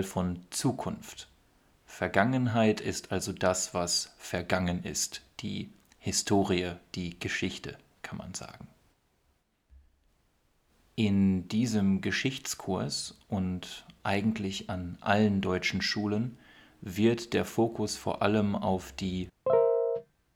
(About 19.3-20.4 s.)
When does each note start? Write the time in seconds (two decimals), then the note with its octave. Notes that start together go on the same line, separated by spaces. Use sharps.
19.46 C5
19.50 E5
19.53 A#4